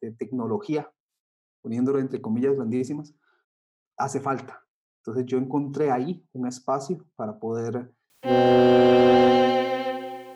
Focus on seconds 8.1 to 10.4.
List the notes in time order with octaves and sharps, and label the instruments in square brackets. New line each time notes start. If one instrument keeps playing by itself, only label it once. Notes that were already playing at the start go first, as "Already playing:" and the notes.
[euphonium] B2 [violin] C4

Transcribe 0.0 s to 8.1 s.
tecnología, poniéndolo entre comillas grandísimas, hace falta. Entonces yo encontré ahí un espacio para poder